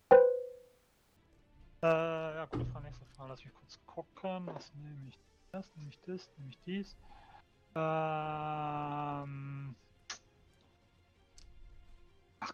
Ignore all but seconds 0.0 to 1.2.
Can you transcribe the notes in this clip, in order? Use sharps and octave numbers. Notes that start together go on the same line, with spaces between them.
B4 C5 G5